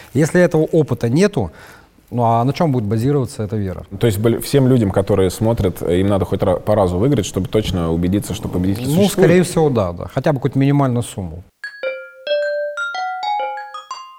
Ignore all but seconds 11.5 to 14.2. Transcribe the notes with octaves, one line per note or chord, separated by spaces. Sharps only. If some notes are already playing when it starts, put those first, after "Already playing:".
G#6
C5
D5
G6
F6
F#5
G#5
C5
G#6
D#6
C6